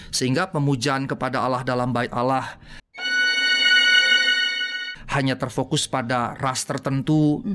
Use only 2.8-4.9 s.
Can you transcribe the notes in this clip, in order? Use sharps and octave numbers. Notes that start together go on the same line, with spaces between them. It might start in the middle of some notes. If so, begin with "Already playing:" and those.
F#6 A#6 C#7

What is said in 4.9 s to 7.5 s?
hanya terfokus pada ras tertentu, hmm.